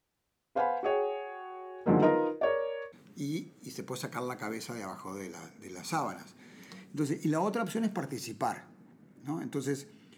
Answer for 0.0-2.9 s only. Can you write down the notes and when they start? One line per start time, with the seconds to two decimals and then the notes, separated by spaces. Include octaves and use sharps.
0.55 B4 C5 F5 F#5 G#5 B5
0.83 F#4 G#4 C#5 G5
1.86 D3 D#3 F3 F#3 G#3 A#3
2.02 D#4 F4 A#4 B4 D#5 A#5
2.41 A#4 C#5 D5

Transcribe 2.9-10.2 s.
y, se puede sacar la cabeza de abajo de, de las sábanas. Entonces, y la otra opción es participar. ¿no? Entonces,